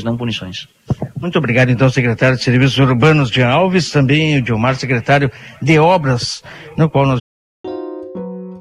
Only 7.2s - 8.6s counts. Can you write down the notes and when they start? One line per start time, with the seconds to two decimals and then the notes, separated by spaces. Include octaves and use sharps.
7.64 D#4 F4 F#4 C5
8.15 F#3 B4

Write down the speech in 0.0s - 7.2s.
não punições. Muito obrigado, então, secretário de Serviços Urbanos de Alves, também o Dilmar, secretário de Obras, no qual nós